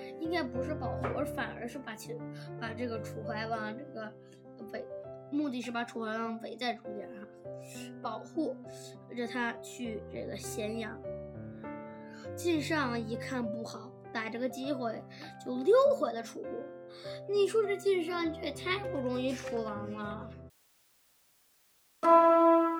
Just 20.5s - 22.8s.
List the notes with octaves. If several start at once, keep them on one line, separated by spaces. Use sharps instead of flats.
E4 E5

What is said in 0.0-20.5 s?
应该不是保护，而反而是把秦把这个楚怀王这个围，目的是把楚怀王围在中间哈，保护着他去这个咸阳。晋上一看不好，逮着个机会就溜回了楚国。你说这晋上这也太不容易楚王了，